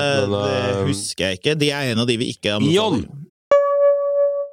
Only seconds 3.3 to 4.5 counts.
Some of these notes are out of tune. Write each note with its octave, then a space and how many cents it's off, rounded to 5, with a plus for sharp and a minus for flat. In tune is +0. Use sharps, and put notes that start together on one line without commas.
C#5 +45